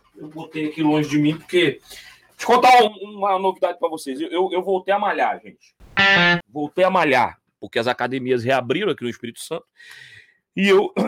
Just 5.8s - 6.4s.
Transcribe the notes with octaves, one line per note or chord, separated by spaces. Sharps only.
G3
F3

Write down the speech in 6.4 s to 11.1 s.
Voltei a malhar, porque as academias reabriram aqui no Espírito Santo. E eu